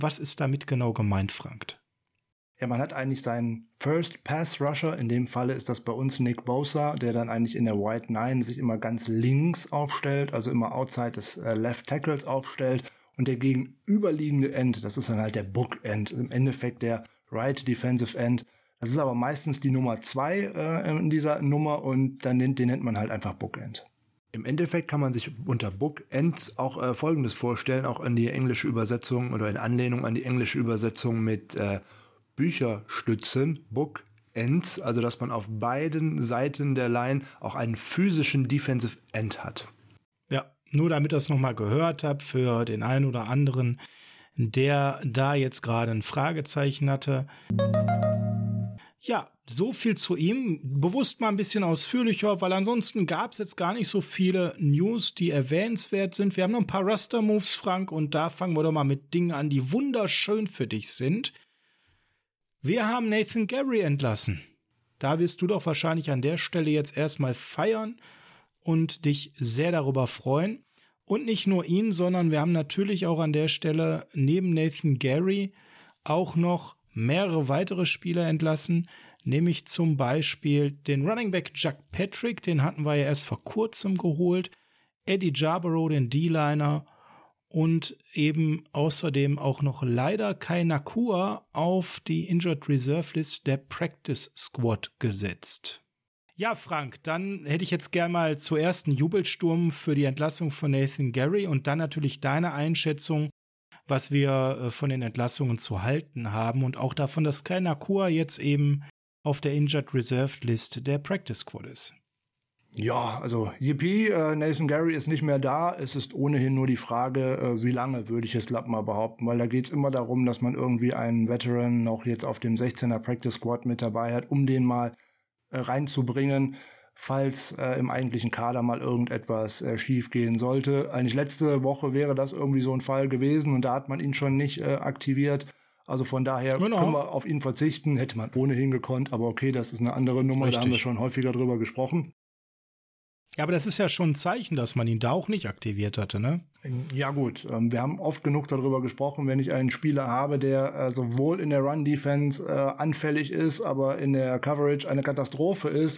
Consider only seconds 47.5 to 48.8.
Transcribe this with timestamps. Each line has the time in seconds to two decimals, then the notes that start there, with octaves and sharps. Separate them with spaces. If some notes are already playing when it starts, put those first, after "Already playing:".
Already playing: A2 F#3 A3
47.59 C#5
47.74 D#5
47.88 F5
48.03 D#5